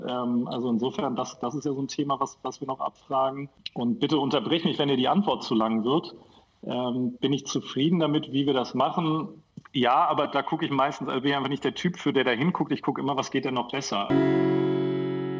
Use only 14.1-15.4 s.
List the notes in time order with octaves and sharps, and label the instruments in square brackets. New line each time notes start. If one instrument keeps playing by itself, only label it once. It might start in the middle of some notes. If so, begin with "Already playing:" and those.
Already playing: [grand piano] C#3 F#3 E4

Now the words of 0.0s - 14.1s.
Ähm, also insofern, das, das ist ja so ein Thema, was, was wir noch abfragen. Und bitte unterbrich mich, wenn dir die Antwort zu lang wird. Ähm, bin ich zufrieden damit, wie wir das machen? Ja, aber da gucke ich meistens, also bin ich einfach nicht der Typ, für der da hinguckt. Ich gucke immer, was geht denn noch besser.